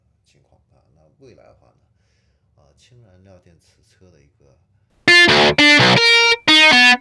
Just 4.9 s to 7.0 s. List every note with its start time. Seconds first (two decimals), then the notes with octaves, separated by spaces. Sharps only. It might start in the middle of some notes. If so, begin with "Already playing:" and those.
5.08 F4
5.28 D2
5.59 D4
5.80 B1
5.98 A#4
6.48 D#4
6.73 B3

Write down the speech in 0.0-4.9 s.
情况啊。那未来的话呢，呃，氢燃料电池车的一个